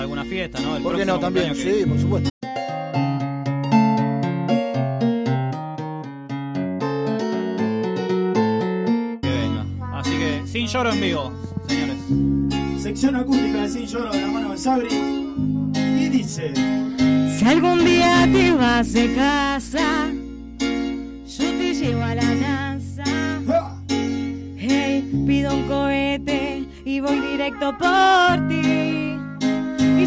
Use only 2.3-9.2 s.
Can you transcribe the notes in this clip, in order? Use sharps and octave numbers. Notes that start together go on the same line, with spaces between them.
C4
C#5 F5
D#3
C#3 F5 A5
C#3
C#3
A#5
A3 F5 A5
C#3
F3
A#3 C#5 F5
C3
A#3
C3
D#3
D#3
C#3
C#3
F#2
C#3 A4 C5
A3
F#4 A#4
F#2
A2 A4 C5
F#3
F#4 A#4
F#3
A2 A4 C5
F#3
A#3